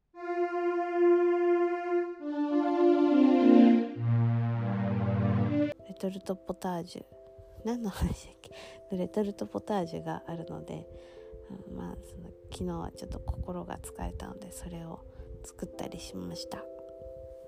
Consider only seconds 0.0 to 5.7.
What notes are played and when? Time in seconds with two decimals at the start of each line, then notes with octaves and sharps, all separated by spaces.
0.13 F4
1.89 F4
2.19 D4
2.48 F4
2.77 D4
3.07 C4
3.36 A#3
3.65 A#3
3.95 A#2
4.53 G2
4.83 A#2
5.12 D3
5.42 D4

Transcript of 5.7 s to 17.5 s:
レトルトポタージュ。何の話だっけ？レトルトポタージュがあるので、うん、まあその昨日はちょっと心が疲れたのでそれを作ったりしました。